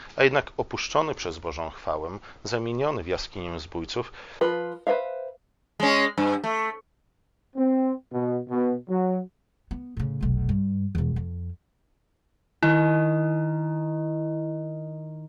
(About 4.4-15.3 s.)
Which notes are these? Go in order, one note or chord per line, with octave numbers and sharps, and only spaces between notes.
F3 F4 B4
B4 C5 E5 F5
G#3 C#4
G2
A3
C4
B2
B2
F#3
B3
A2 C#3
F1 B1
G2
E1 E2
F2
D#3 E4